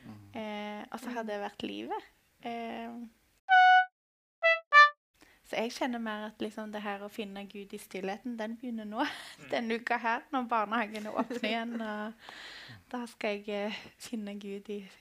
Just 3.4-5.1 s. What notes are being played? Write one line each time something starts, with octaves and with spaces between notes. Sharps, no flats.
F#5
E5
D5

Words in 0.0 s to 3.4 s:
Eh, og så har det vært livet. Eh,